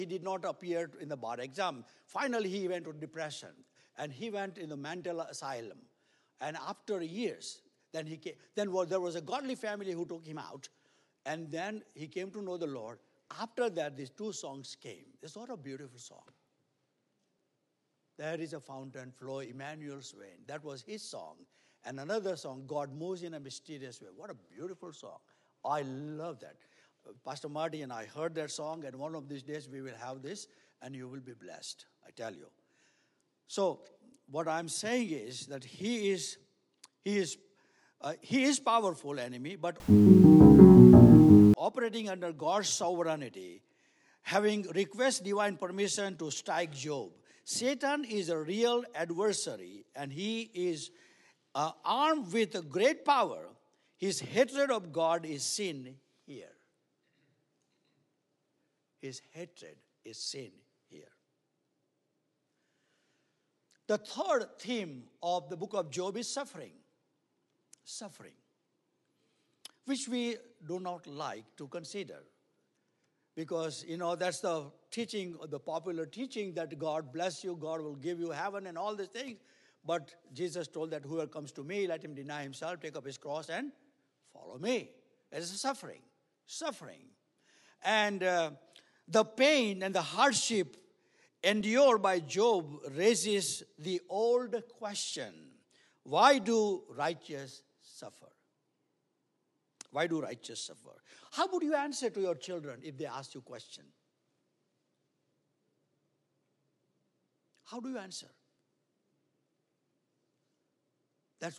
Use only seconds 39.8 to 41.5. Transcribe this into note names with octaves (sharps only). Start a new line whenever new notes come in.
G#2
F#3
D#3
C#2
F#3
B2
A#1
D#3
G#2